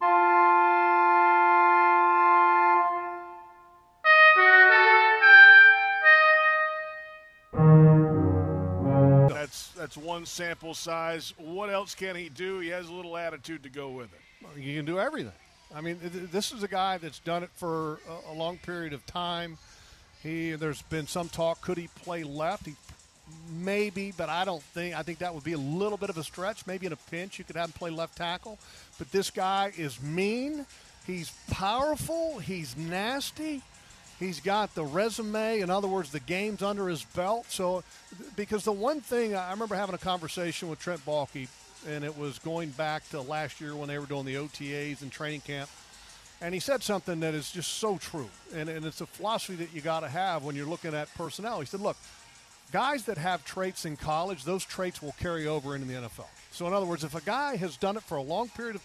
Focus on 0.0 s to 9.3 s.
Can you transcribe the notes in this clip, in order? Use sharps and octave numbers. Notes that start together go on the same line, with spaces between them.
F4 A5 C6
D#5
F#4
A4
G5
D#5
D#3
F#2
C#3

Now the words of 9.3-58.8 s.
him. That's that's one sample size. What else can he do? He has a little attitude to go with it. Well, you can do everything. I mean, th- this is a guy that's done it for a, a long period of time. He there's been some talk could he play left? He maybe, but I don't think. I think that would be a little bit of a stretch. Maybe in a pinch, you could have him play left tackle. But this guy is mean. He's powerful. He's nasty. He's got the resume, in other words, the games under his belt. So, because the one thing I remember having a conversation with Trent Baalke, and it was going back to last year when they were doing the OTAs and training camp. And he said something that is just so true. And, and it's a philosophy that you got to have when you're looking at personnel. He said, look, guys that have traits in college, those traits will carry over into the NFL. So, in other words, if a guy has done it for a long period of